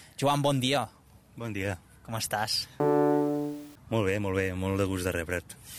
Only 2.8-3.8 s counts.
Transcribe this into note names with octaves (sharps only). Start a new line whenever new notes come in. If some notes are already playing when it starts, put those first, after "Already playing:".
Already playing: D3 F#4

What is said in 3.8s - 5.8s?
Molt bé, molt bé, molt de gust de rebre't.